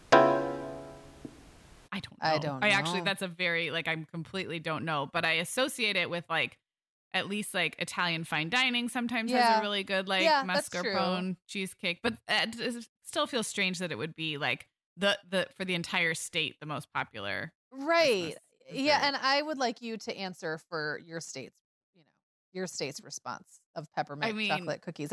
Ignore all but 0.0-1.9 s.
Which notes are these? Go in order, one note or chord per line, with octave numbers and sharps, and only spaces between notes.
C#3 B3 E4 F4 G5